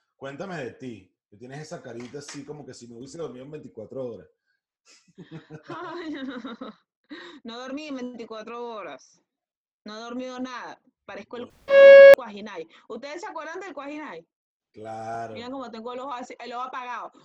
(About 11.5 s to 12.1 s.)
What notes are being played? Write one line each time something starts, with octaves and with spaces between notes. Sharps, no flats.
C#5